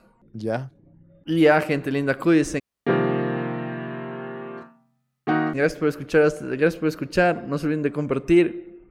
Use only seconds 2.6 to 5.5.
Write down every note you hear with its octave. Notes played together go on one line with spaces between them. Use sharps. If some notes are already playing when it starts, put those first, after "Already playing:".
C3 D#3 F3 G3 A#3
D#3 A#3 D#4 F#4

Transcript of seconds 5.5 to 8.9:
Gracias por escuchar. hasta- Gracias por escuchar. No se olviden de compartir.